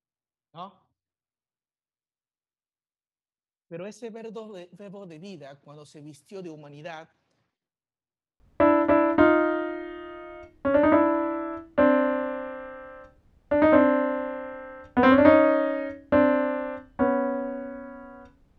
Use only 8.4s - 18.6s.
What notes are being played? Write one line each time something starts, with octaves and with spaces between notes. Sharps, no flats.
D4 E4
D4 E4
D#4 F4
C#4
D4
D#4
D4 E4
C4 D4
D4
D#4
C4 D4
B3
C4
C#4
D4
C#4 D#4
C4 D4
B3 C#4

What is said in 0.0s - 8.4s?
¿No? Pero ese verbo de, verbo de vida, cuando se vistió de humanidad,